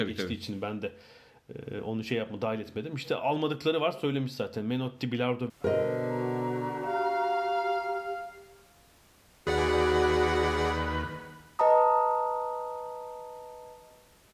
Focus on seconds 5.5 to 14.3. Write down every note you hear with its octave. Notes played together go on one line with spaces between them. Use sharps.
B2 D3 A#4 C5 D#5
F#4 A#5
G4 F5
D#2 F#4 G#4 B4 D5 F#5
B4 D#5 A5 A#5 D#6